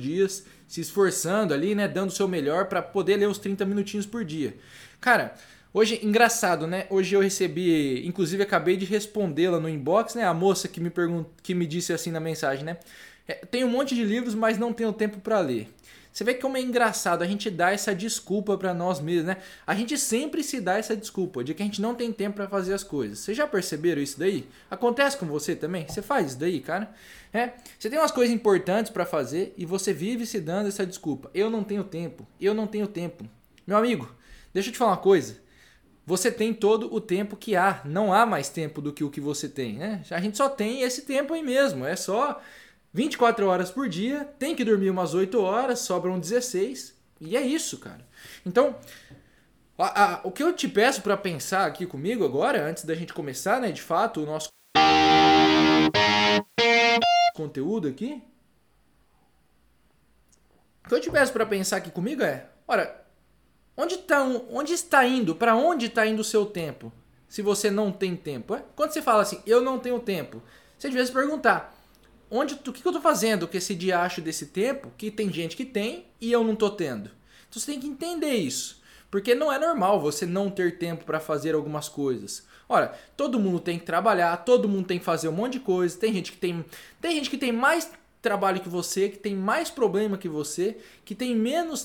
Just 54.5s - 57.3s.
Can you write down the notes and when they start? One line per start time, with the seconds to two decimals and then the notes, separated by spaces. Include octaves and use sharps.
54.76 D#3 G4
55.95 G#3 D#4
56.59 A#3
57.03 F5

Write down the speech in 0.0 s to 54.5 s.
dias, se esforçando ali, né, dando o seu melhor para poder ler os 30 minutinhos por dia. Cara, hoje engraçado, né? Hoje eu recebi, inclusive acabei de respondê-la no inbox, né? A moça que me perguntou, que me disse assim na mensagem, né? É, tem um monte de livros, mas não tenho tempo para ler. Você vê como é engraçado a gente dar essa desculpa para nós mesmos, né? A gente sempre se dá essa desculpa de que a gente não tem tempo para fazer as coisas. Vocês já perceberam isso daí? Acontece com você também? Você faz isso daí, cara? É, você tem umas coisas importantes para fazer e você vive se dando essa desculpa. Eu não tenho tempo. Eu não tenho tempo. Meu amigo, deixa eu te falar uma coisa. Você tem todo o tempo que há. Não há mais tempo do que o que você tem, né? A gente só tem esse tempo aí mesmo. É só 24 horas por dia, tem que dormir umas 8 horas, sobram 16. E é isso, cara. Então, a, a, o que eu te peço para pensar aqui comigo agora, antes da gente começar, né, de fato, o nosso